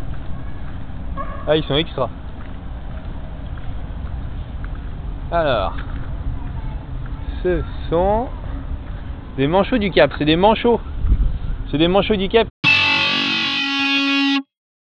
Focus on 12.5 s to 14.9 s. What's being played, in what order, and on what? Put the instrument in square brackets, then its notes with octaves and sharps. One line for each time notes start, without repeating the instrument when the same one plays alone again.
[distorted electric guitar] C#4 A5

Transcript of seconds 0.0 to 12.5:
Ah, ils sont extra. Alors, ce sont des manchots du Cap. C'est des manchots. C'est des manchots du Cap.